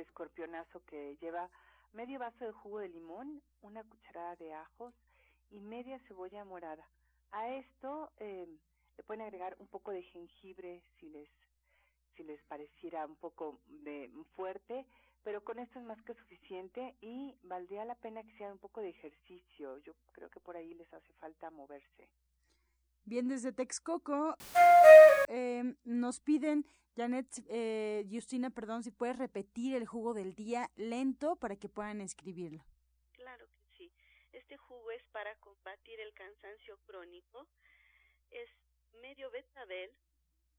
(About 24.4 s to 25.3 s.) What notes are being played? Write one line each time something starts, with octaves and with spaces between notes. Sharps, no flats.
F5
D#5
C#5